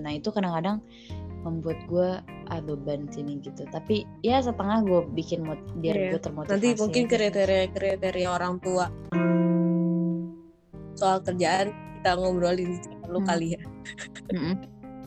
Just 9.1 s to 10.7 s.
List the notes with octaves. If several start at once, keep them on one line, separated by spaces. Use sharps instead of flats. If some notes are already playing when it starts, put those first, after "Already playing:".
F3 E4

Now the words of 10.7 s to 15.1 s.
soal kerjaan kita ngobrolin lu hmm. kali ya